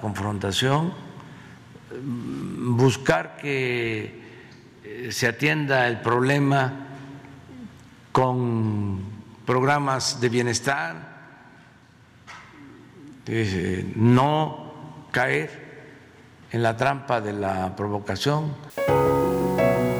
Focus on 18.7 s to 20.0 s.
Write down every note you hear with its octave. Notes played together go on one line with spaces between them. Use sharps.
C#5
C#2 G#4 B4
C#2
F#3
F#3
B2 C#5 E5
B2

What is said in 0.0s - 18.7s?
confrontación, buscar que eh, se atienda el problema con programas de bienestar, eh, no caer en la trampa de la provocación,